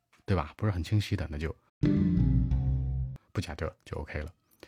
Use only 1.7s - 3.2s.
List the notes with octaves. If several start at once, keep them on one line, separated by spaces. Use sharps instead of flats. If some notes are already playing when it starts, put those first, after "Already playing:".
D3 D#3 G3
F2
A#1 C3
C2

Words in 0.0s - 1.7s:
对吧？不是很清晰的，那就